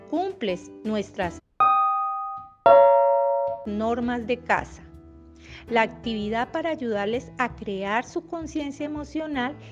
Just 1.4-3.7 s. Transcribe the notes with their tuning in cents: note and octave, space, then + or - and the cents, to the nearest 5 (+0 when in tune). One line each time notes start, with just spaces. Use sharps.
G5 +0 D#6 +0
C#5 +15 F5 -35 A#5 +0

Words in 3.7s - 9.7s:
normas de casa. La actividad para ayudarles a crear su conciencia emocional